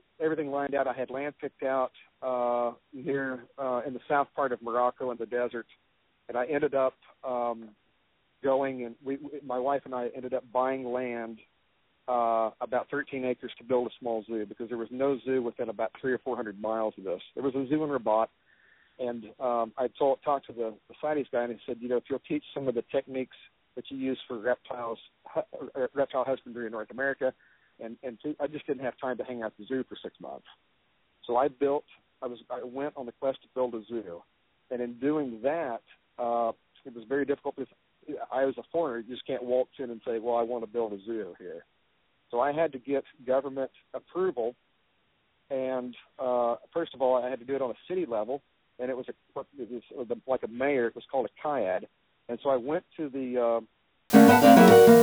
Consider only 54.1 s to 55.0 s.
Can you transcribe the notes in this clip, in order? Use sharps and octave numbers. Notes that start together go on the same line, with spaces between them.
D3 A3 A#3 C#4 D4
B3 D#5 E5 F#5 A5
D2 C3 C4 D4 D5 F5
F#3 A#3 B3 E4 G#4 E5
F#4 A#4 D5 E5 F#5
E3 A#3